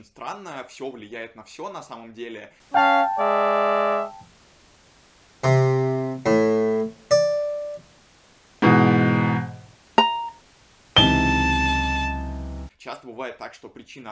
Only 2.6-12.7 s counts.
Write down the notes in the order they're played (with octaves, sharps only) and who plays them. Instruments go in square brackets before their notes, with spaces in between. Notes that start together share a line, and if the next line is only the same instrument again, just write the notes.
[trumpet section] C#4 F5 [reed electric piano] G5 A5
[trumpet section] G#3 D5 E5
[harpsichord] C3
A2
D5
[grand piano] G#2 B2 E3
[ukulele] A#5
[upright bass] C#2 F#3 [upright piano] C3 E3 D#4 [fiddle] A5 [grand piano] G7